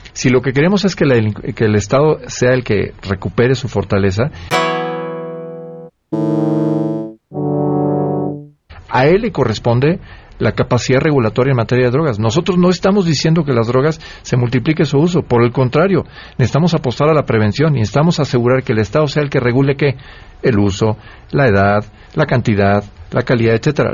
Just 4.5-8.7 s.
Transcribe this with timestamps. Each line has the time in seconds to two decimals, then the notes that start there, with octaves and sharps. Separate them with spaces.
4.51 E3 F#3 B3 E4 C#5
6.13 A2 D#3
7.34 G2 D3 F#3